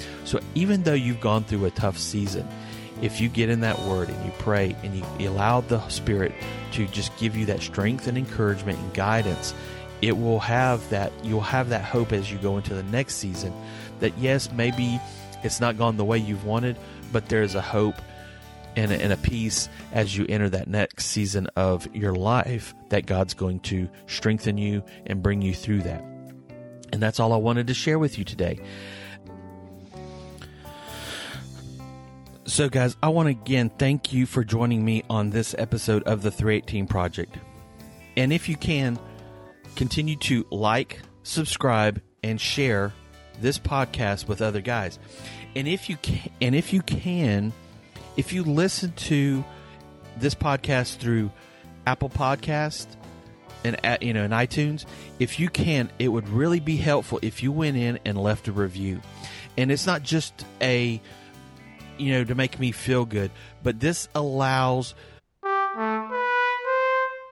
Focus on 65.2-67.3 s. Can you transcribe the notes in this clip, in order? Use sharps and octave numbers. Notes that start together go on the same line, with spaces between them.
G4
A3
B4
C5